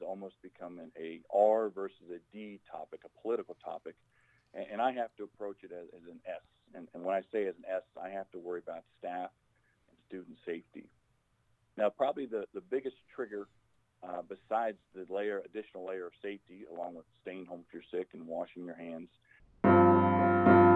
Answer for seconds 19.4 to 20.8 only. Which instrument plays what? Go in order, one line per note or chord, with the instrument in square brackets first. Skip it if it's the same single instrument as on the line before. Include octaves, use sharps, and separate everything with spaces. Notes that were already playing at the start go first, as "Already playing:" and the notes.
[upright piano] G2 F3 C4 F4
F4
F4
G2 F3 C4 F4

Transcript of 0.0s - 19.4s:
almost becoming a R versus a D topic, a political topic. And, and I have to approach it as, as an S. And, and when I say as an S, I have to worry about staff and student safety. Now, probably the, the biggest trigger, uh, besides the layer, additional layer of safety, along with staying home if you're sick and washing your hands,